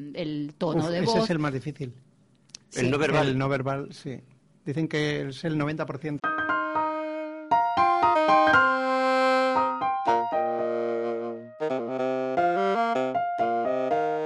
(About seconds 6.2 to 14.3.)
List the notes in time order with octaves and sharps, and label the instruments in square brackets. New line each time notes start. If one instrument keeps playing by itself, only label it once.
[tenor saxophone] D#4 [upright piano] D#6 G6
[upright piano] G6
C6 F6
A#5 D#6
F5 A#5
[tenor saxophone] F4 [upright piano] G5 C6
[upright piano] A#5 D#6
[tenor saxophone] D#4
[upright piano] G5 C6
G6
[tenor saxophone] C4 [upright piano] C6 F6
[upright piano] A#5 D#6
G5 C6
[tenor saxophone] A#2 [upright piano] F5 A#5
[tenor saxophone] A#2 [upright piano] D#5 G5
[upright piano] D#5
[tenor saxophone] D#3
C3
A#2
C3
C3
[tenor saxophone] F3 [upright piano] F5
[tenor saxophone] G3
A#3
C3
[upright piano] F5
[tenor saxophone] A#2 [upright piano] F5
[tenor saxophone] C3 [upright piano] D#5
[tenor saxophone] D#3 [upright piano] F5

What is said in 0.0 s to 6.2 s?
el tono Uf, de ese voz. es el más difícil. El no verbal. El no verbal, sí. Dicen que es el 90%.